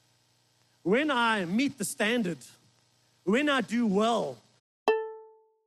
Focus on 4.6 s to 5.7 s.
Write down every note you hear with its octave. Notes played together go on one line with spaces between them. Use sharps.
A4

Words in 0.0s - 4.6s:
when I meet the standard, when I do well,